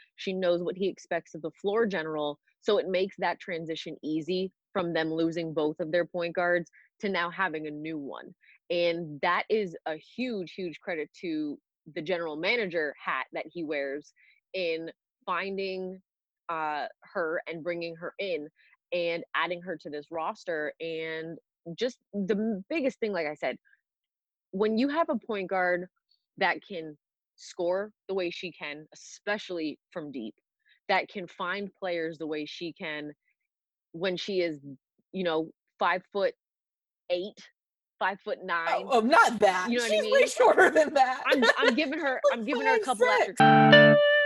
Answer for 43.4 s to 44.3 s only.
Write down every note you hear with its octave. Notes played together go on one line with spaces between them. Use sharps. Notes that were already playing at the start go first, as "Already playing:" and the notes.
Already playing: D3 A3 G5
D5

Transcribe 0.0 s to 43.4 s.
She knows what he expects of the floor general. So it makes that transition easy from them losing both of their point guards to now having a new one and that is a huge huge credit to the general manager hat that he wears in finding uh, her and bringing her in and adding her to this roster. And just the biggest thing like i said when you have a point guard that can score the way she can especially from deep that can find players the way she can when she is you know five foot eight five foot nine. Oh, oh, not that. You know She's what I mean? way shorter than that. I'm, I'm giving her. I'm giving her a couple six.